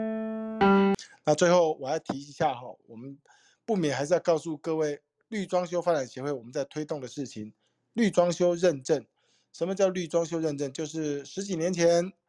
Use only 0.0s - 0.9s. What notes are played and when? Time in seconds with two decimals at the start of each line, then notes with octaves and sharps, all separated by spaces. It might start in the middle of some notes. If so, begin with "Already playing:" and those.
Already playing: A3
0.61 G3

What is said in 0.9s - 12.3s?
那最后，我要提一下哈，我们不免还是要告诉各位，绿装修发展协会我们在推动的事情，绿装修认证。什么叫绿装修认证？就是十几年前